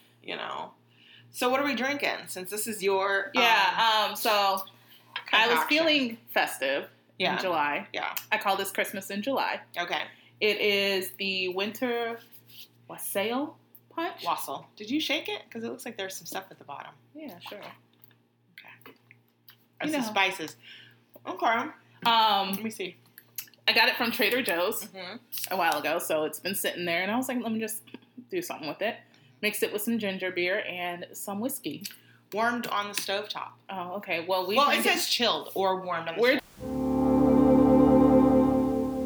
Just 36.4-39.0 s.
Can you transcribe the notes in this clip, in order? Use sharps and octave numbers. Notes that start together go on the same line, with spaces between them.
D2 C4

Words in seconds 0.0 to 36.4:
You know. So what are we drinking? Since this is your um, Yeah. Um. So I was feeling festive yeah in July. yeah I call this Christmas in July. okay It is the winter wassail punch. wassail. Did you shake it? Because it looks like there's some stuff at the bottom. Yeah, sure. Or You some know. spices. Okay. Um, Let me see. I got it from Trader Joe's hmm a while ago, so it's been sitting there, and I was like, let me just do something with it. Mixed it with some ginger beer and some whiskey. Warmed on the stovetop. Oh, okay. Well, we well, it says chilled or warmed on the we're stovetop.